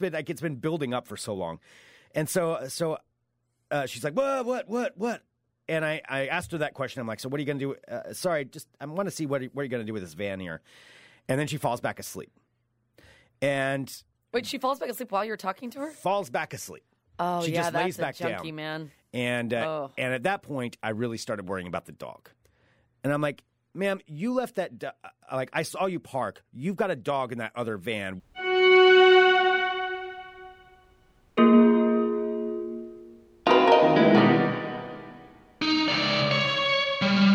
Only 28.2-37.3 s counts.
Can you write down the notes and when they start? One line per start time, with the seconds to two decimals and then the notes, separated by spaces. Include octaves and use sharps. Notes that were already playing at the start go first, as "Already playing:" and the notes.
28.38 F#4 F#5
31.37 A#3 F4 G#4 A#4
33.47 C4 D#4 F4 F#4 B4
33.67 A#4 D#5
33.82 D#3
33.96 G#3 B3 D#4 E4
34.15 B2 D#3 G3 F#4 D5
35.62 D#4
35.88 C#2 D5
36.31 C#5
37.02 G3